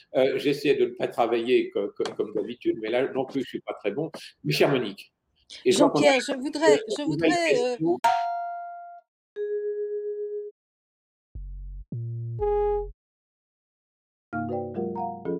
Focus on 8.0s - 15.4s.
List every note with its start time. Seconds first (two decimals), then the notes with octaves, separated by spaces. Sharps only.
8.04 F5 F#5 A#5
9.36 G#4
11.35 F#1
11.92 A#2
12.40 F1 G#4
14.33 G2 C3 A#3 D#4 F5 F6
14.49 F#4 B4 C5 D5 G5
14.74 F#3 G#3 F4 G4 A#4 F#5
14.96 F5 F#5 A#5
15.25 F3 C#4 F4 G#4 A4 D#5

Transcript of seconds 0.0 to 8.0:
Euh, J'essaie de ne pas travailler comme, comme, comme d'habitude, mais là non plus, je suis pas très bon. Mais chère Monique, Jean-Pierre, je voudrais, je voudrais, euh,